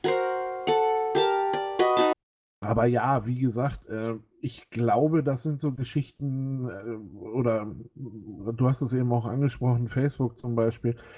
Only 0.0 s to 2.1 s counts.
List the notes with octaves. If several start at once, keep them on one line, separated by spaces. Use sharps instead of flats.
F#4 A#4 C5
A4 F#5
G4 A#4 A5
D5
F#4 B4 D#5
D#4 F#4 A5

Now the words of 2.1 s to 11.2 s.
aber ja, wie gesagt, äh, ich glaube, das sind so Geschichten, äh, oder du hast es eben auch angesprochen, Facebook zum Beispiel,